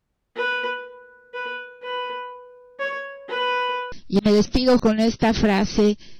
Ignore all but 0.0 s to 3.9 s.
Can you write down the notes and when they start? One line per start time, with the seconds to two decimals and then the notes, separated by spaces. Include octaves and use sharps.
0.36 B4
1.34 B4
1.83 B4
2.80 C#5
3.28 B4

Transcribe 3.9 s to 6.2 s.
Y me despido con esta frase